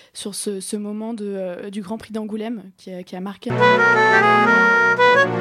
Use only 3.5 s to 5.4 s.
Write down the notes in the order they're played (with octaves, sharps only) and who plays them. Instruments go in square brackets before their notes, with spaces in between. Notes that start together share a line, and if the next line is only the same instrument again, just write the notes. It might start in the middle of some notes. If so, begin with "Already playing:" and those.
Already playing: [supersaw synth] B2 F#3 A3
[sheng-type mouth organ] B4
A#4
A4
G4
G#4
A#4
[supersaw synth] A#2 F3 A#3 D4 F#4 [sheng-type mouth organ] B4
[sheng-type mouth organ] C#5